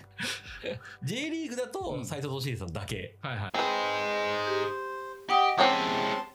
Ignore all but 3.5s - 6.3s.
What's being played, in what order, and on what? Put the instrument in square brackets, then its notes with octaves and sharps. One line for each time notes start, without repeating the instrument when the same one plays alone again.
[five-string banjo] C4 B4 [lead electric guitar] D#4 G#4 [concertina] C5
[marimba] G4
[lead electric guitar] G4 [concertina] D#5 [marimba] F#5 G5 D#6
[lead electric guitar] G#3 E4 [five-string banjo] C4 C#4 G4 [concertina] A5 C6